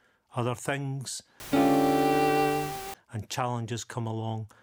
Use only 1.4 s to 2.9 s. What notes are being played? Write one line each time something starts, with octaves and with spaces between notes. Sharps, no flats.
D3 C#4 F4 G4